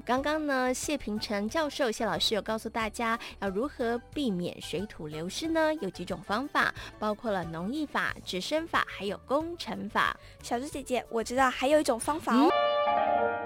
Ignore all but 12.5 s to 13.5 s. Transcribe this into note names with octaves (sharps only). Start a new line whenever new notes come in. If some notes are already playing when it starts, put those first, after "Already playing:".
Already playing: D5 D#5 F5 G#5
F5 G#5
D#5 G5
D5 F5
A#4 D5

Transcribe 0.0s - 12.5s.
刚刚呢，谢平成教授谢老师有告诉大家要如何避免水土流失呢？有几种方法，包括了农艺法、植生法，还有工程法。小猪姐姐，我知道还有一种方法哦。